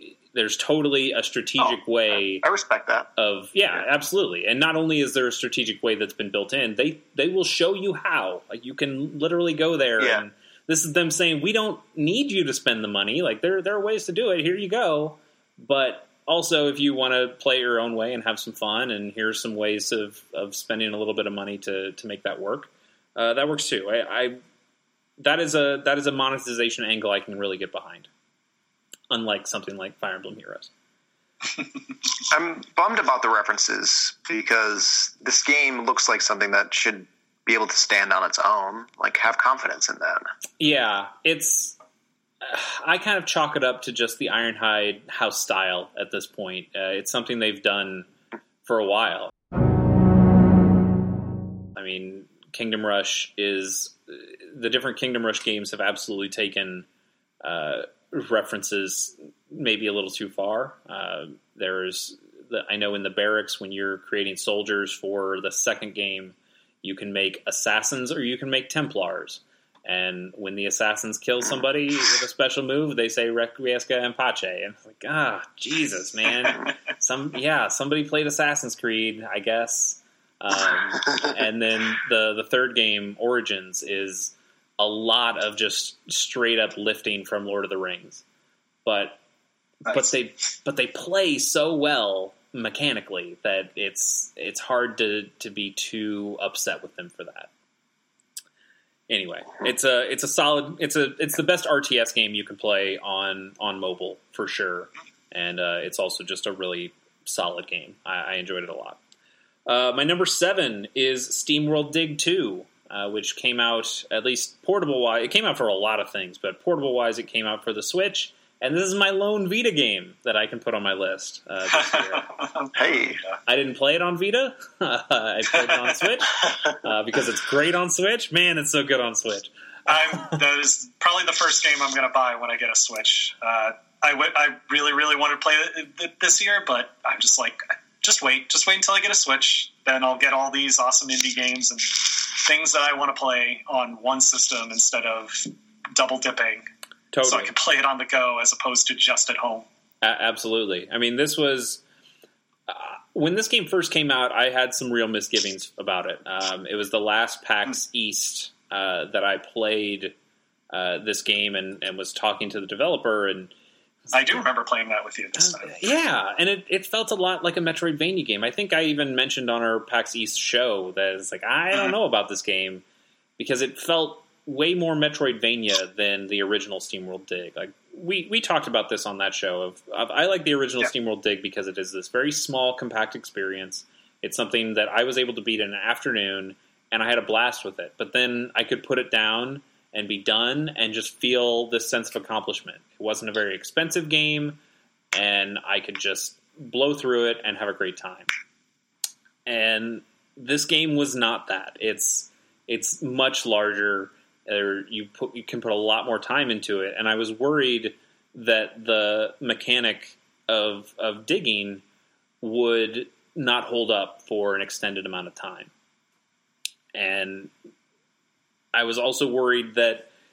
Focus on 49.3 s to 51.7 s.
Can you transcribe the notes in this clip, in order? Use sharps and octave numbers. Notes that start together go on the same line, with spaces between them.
G1 C#2 F#2 B2 D#3 F#3